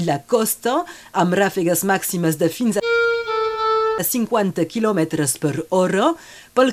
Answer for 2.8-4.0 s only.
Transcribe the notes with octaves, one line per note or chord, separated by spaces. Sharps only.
A#4
A4
A4